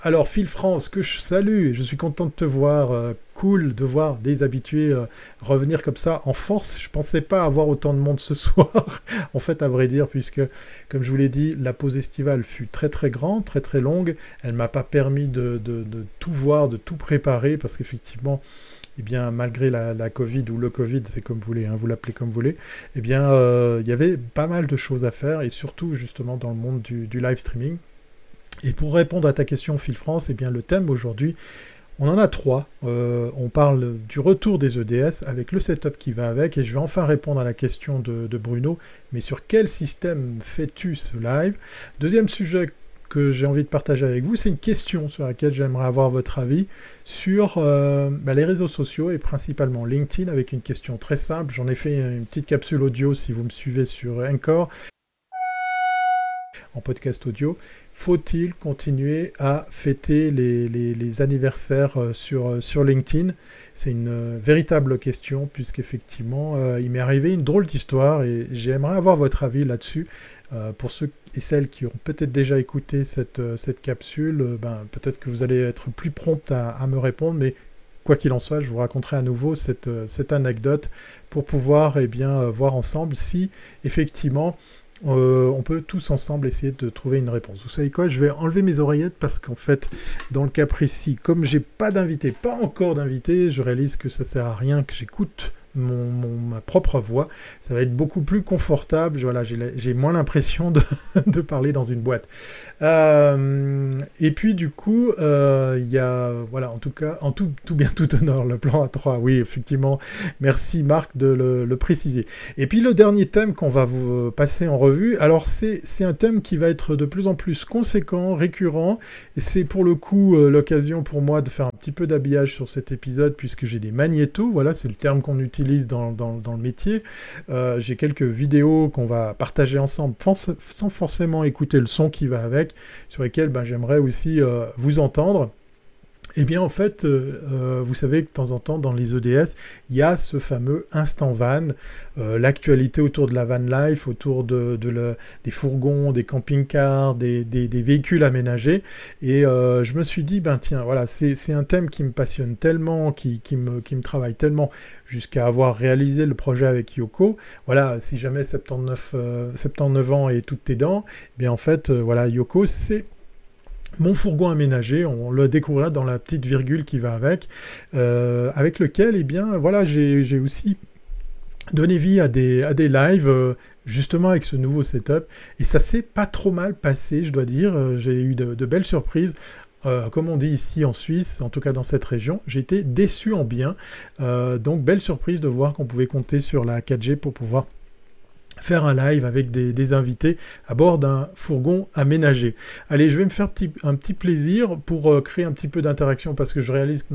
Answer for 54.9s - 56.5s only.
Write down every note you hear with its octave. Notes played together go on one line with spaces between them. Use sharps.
F#5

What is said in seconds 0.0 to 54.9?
Alors Phil France, que je salue, je suis content de te voir, euh, cool de voir des habitués euh, revenir comme ça en force. Je pensais pas avoir autant de monde ce soir, en fait à vrai dire, puisque comme je vous l'ai dit, la pause estivale fut très très grande, très très longue. Elle m'a pas permis de, tout voir, de tout préparer, parce qu'effectivement, eh bien, malgré la, Covid ou le Covid, c'est comme vous voulez, hein, vous l'appelez comme vous voulez, eh bien, euh, il y avait pas mal de choses à faire, et surtout justement dans le monde du live streaming. Et pour répondre à ta question, Phil France, eh bien, le thème aujourd'hui, on en a trois. Euh, on parle du retour des EDS avec le setup qui va avec, et je vais enfin répondre à la question de, Bruno, mais sur quel système fais-tu ce live? Deuxième sujet que j'ai envie de partager avec vous, c'est une question sur laquelle j'aimerais avoir votre avis. sur euh, bah, les réseaux sociaux et principalement LinkedIn avec une question très simple. J'en ai fait une petite capsule audio si vous me suivez sur Encore